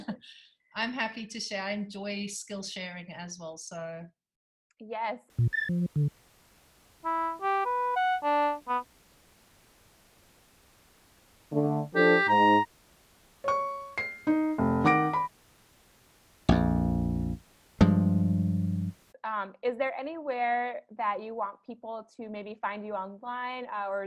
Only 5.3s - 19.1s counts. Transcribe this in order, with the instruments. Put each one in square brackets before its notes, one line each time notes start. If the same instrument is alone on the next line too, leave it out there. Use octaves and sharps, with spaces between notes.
[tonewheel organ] A#2
A6
F3
D3
[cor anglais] E4
G4
B4
F#5
D4
B3
[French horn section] D3 A3
[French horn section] F3 D4 A4 [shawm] G4
[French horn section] G#2 [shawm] A#5
[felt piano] C#5 C#6
C7
D#4
F1
D#3 F#5 D6 A#6 D7
B5
[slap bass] A#1 F2
G2 F3 G#3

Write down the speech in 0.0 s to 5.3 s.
I'm happy to share. I enjoy skill sharing as well. So Yes.